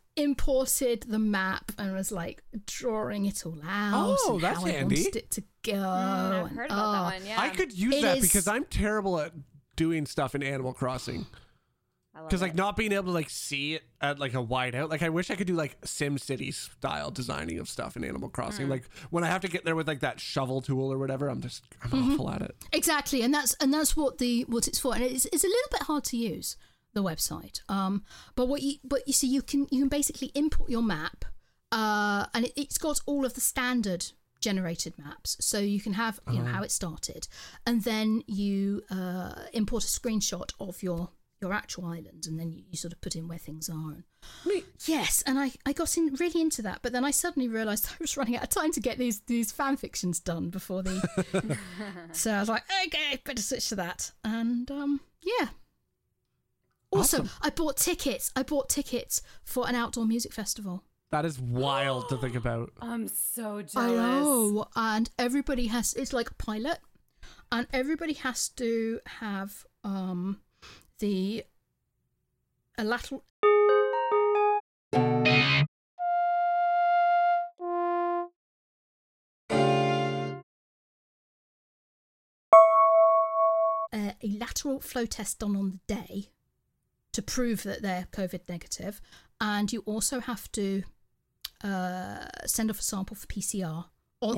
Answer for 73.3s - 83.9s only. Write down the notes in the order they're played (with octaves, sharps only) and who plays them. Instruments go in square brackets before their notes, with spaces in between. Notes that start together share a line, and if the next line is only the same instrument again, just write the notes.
[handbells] G#4
C5
A#5
G#4
G#5
[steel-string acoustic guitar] B2 D3 A4
[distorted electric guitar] C#3 D#5
[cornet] F5
F4
[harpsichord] C#3 A3 [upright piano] D4 G4 [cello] F4 F5
[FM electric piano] E5 C#6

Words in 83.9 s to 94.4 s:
uh, a lateral flow test done on the day to prove that they're COVID negative, and you also have to uh, send off a sample for PCR on,